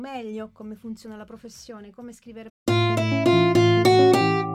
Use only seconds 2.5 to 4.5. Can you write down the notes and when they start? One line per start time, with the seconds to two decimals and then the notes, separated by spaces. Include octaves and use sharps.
2.68 A2 F4
2.90 A3
2.97 E4
3.12 C#4
3.26 F4
3.33 E3
3.55 A2 F4
3.77 A3
3.85 F#4
3.99 C#4
4.13 G4
4.20 E3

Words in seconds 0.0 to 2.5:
meglio come funziona la professione, come scrivere